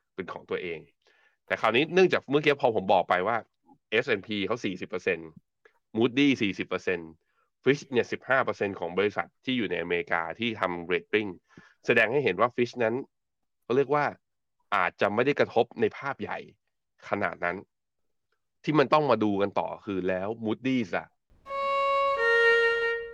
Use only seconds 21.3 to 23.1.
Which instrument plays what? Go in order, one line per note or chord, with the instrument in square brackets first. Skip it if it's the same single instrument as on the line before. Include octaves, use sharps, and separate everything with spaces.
[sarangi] C#5
A#4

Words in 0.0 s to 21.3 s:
เป็นของตัวเองแต่คราวนี้เนื่องจากเมื่อกี้พอผมบอกไปว่า S&P เขา 40% Moody 40% Fitch เนี่ย 15%ของบริษัทที่อยู่ในอเมริกาที่ทำ rating แสดงให้เห็นว่า Fitch นั้น เขาเรียกว่าอาจจะไม่ได้กระทบในภาพใหญ่ขนาดนั้น ที่มันต้องมาดูกันต่อคือแล้ว Moody's อะ